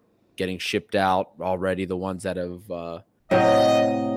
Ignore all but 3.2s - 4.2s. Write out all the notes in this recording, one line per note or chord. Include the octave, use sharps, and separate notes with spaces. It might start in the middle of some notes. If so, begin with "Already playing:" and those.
A2 C3 F#3 D#5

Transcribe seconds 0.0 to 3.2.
getting shipped out already. The ones that have uh,